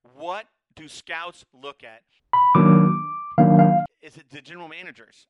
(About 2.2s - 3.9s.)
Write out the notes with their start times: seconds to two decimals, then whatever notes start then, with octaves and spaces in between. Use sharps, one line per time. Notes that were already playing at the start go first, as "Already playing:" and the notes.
2.33 B5
2.55 D#3 F#3 A#3 D4 D6
3.38 D#3 F#3 A#3 D4 F5
3.59 F5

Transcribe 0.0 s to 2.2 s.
What do scouts look at?